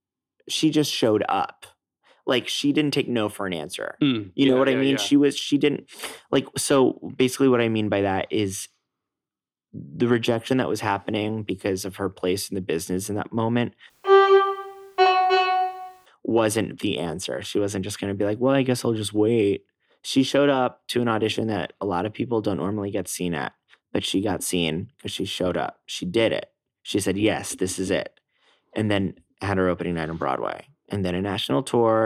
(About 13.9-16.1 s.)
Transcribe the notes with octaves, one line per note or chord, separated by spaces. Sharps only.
G4
F#4
F#4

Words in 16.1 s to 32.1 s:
wasn't the answer. She wasn't just going to be like, well, I guess I'll just wait. She showed up to an audition that a lot of people don't normally get seen at, but she got seen because she showed up. She did it. She said, yes, this is it. And then had her opening night on Broadway and then a national tour.